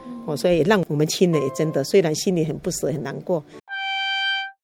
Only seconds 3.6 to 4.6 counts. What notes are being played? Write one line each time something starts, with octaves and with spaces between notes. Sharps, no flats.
G5